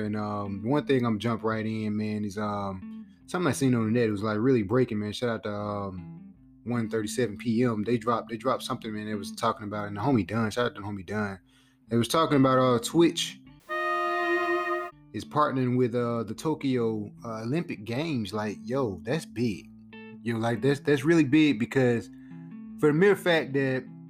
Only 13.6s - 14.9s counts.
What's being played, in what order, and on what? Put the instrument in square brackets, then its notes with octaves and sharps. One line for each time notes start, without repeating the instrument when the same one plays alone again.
[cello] F4 [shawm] D#5